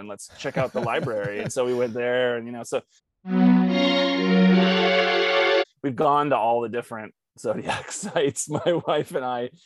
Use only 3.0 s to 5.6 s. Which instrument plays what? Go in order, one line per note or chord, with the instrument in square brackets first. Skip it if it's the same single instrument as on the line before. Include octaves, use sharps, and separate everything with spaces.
[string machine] F#3 B3
C#4 F4 A#5 C6 C#6 A#6
F#3 F4 A#4
F4 G4 A4 C#5 F5 F#5